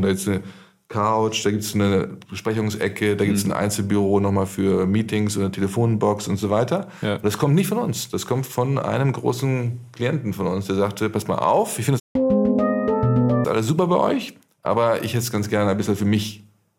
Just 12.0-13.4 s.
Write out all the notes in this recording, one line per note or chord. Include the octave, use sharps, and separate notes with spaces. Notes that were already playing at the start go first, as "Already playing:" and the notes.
C4
G#3
B3
D#5
A4
B2
B3
D5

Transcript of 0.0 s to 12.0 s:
Da ist eine Couch, da gibt es eine Besprechungsecke, da gibt es ein Einzelbüro nochmal für Meetings oder Telefonbox und so weiter. Ja. Das kommt nicht von uns. Das kommt von einem großen Klienten von uns, der sagte, pass mal auf, ich finde